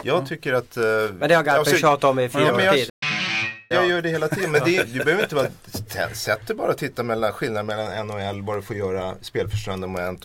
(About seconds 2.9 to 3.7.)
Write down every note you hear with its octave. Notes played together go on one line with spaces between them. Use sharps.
D3
G#2
F#3
A2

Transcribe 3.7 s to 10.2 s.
jag ja. gör det hela tiden. Men det, du behöver inte vara... Sätt dig bara och titta mellan skillnaden mellan NHL bara för att göra spelförstörande moment